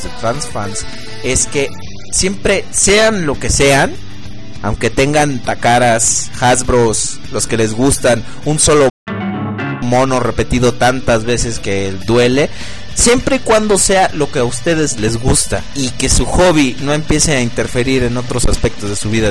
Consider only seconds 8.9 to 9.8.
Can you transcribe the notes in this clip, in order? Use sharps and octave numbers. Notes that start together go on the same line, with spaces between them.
G#2 G3 A3
G3 F4 F#5
G#2 C#3 A3
C#3 G#3 C#4 D4 F4 G4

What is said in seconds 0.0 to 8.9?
de trans fans, es que siempre sean lo que sean, aunque tengan Takaras, Hasbros, los que les gustan, un solo